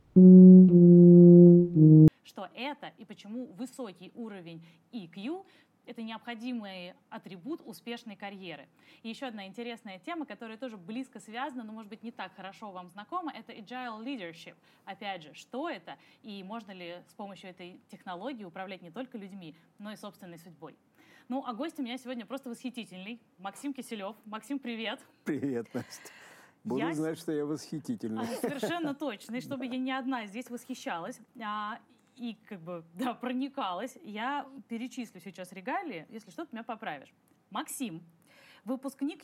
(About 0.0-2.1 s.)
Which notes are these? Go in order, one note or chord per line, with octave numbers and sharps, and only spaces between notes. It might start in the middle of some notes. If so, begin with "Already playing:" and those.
F#3
F3
D#3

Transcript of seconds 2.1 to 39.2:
что это и почему высокий уровень EQ это необходимый атрибут успешной карьеры. И еще одна интересная тема, которая тоже близко связана, но, может быть, не так хорошо вам знакома, это agile leadership. Опять же, что это и можно ли с помощью этой технологии управлять не только людьми, но и собственной судьбой. Ну, а гость у меня сегодня просто восхитительный. Максим Киселев. Максим, привет. Привет, Настя. Буду я... знать, что я восхитительный. А, совершенно точно. И чтобы я не одна здесь восхищалась. И как бы, да, проникалась. Я перечислю сейчас регалии, если что, ты меня поправишь. Максим, выпускник